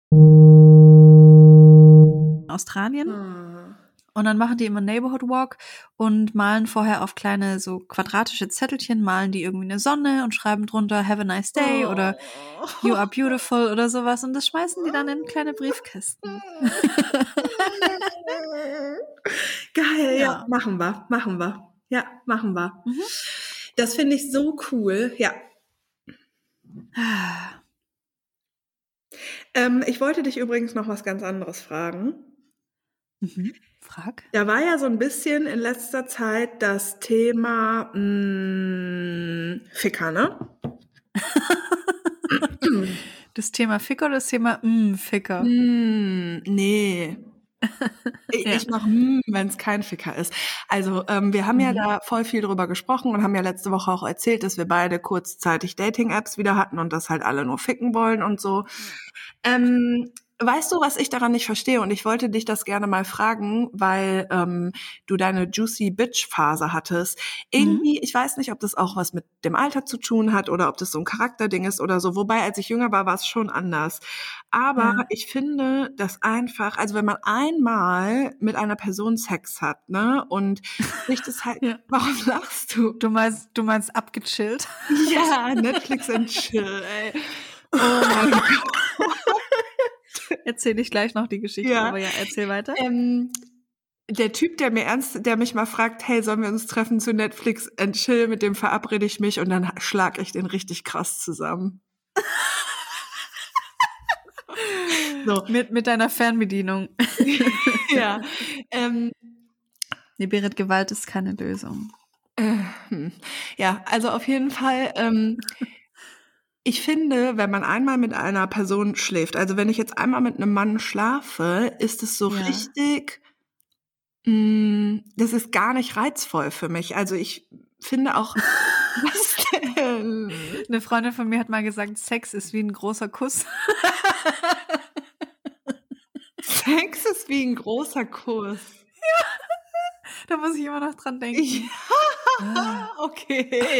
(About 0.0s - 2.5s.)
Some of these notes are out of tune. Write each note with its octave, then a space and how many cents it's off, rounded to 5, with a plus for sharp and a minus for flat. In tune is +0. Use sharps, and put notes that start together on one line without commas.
D#3 -5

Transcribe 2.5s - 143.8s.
Australien. Hm. Und dann machen die immer Neighborhood Walk und malen vorher auf kleine so quadratische Zettelchen, malen die irgendwie eine Sonne und schreiben drunter Have a nice day oh. oder You are beautiful oder sowas und das schmeißen die dann in kleine Briefkästen. Geil, ja. ja, machen wir, machen wir. Ja, machen wir. Mhm. Das finde ich so cool, ja. ähm, ich wollte dich übrigens noch was ganz anderes fragen. Mhm. Frag. Da war ja so ein bisschen in letzter Zeit das Thema mh, mm, Ficker, ne? das Thema Ficker oder das Thema mh, mm, Ficker? Mm, nee. Ich, ja. ich mache, hm, wenn es kein Ficker ist. Also ähm, wir haben ja mhm. da voll viel drüber gesprochen und haben ja letzte Woche auch erzählt, dass wir beide kurzzeitig Dating-Apps wieder hatten und das halt alle nur ficken wollen und so. Ähm, Weißt du, was ich daran nicht verstehe? Und ich wollte dich das gerne mal fragen, weil ähm, du deine Juicy Bitch Phase hattest. Irgendwie, mhm. ich weiß nicht, ob das auch was mit dem Alter zu tun hat oder ob das so ein Charakterding ist oder so. Wobei, als ich jünger war, war es schon anders. Aber ja. ich finde, dass einfach, also wenn man einmal mit einer Person Sex hat, ne, und sich das halt, ja. warum lachst du? Du meinst, du meinst abgechillt? Ja, Netflix and chill, ey. Oh mein Gott. Erzähle ich gleich noch die Geschichte, ja. aber ja, erzähl weiter. Ähm, der Typ, der mir ernst, der mich mal fragt, hey, sollen wir uns treffen zu Netflix and Chill, mit dem verabrede ich mich und dann schlag ich den richtig krass zusammen. so. Mit, mit deiner Fernbedienung. ja. Ähm, nee, Berit, Gewalt ist keine Lösung. Äh, ja, also auf jeden Fall, ähm, ich finde, wenn man einmal mit einer Person schläft, also wenn ich jetzt einmal mit einem Mann schlafe, ist es so ja. richtig, mh, mm, das ist gar nicht reizvoll für mich. Also ich finde auch, was denn? Eine Freundin von mir hat mal gesagt, Sex ist wie ein großer Kuss. Sex ist wie ein großer Kuss. Ja. Da muss ich immer noch dran denken. Ja, okay,